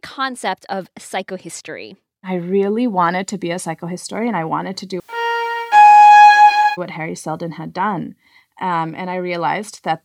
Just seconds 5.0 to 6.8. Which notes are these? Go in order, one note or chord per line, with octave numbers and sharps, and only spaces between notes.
A#4
G#5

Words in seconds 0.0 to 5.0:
concept of psychohistory. I really wanted to be a psychohistorian. I wanted to do